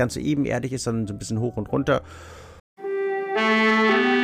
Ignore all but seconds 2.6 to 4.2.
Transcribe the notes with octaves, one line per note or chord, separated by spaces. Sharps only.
G4
A3 A4
B3 G4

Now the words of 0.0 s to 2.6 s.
ganz so ebenerdig ist, sondern so ein bisschen hoch und runter